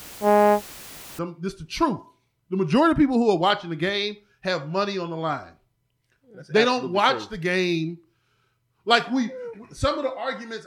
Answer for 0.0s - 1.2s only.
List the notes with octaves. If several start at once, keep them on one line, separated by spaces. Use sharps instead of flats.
G#3